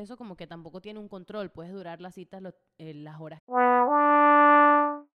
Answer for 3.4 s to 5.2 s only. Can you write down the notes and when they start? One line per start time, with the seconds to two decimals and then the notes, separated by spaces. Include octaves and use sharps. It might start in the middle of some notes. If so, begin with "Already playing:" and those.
3.51 B3
3.88 D4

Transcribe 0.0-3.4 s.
eso como que tampoco tiene un control. Puedes durar las citas lo- eh, las horas